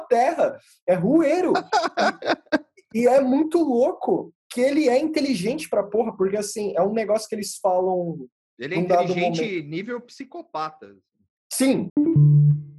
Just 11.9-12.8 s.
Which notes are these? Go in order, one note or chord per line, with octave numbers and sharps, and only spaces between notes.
D4
E4
D3